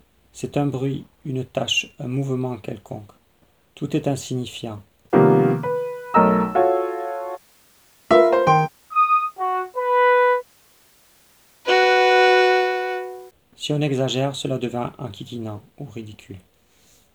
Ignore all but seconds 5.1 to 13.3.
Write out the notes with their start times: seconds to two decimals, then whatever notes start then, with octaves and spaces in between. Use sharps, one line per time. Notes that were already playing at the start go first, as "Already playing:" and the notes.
5.13 C3 D#3 F3 G3 A#3 B3
5.63 B4
6.14 B1 A3 A#4 D#5 A#5 E6
6.55 F4 F#4 A4 C#5
8.11 F4 A#4 B4 E5
8.32 C5
8.47 D#3 G5 C6
8.92 D#6
9.39 F#4
9.77 B4
11.66 F#4 B4